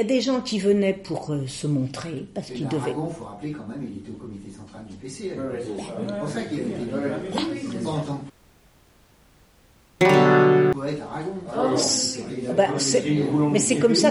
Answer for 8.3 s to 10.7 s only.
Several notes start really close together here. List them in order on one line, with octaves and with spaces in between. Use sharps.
F#3 G3 D3 B2